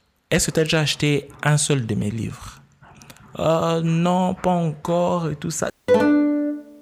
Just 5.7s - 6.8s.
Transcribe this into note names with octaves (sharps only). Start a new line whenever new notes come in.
B4
A3
D4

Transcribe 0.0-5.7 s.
est-ce que tu as déjà acheté un seul de mes livres? Euh, non, pas encore et tout ça.